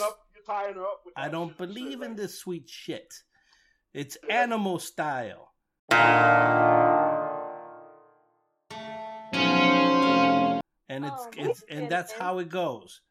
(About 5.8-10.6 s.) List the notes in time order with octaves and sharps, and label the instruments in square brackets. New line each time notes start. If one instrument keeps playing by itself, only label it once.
[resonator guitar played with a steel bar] A#2 [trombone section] D3 D#3 F4
[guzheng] A3
[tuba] B1 [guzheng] F3 F#3 [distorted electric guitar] C#4 [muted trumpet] C5
[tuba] F1 [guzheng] F4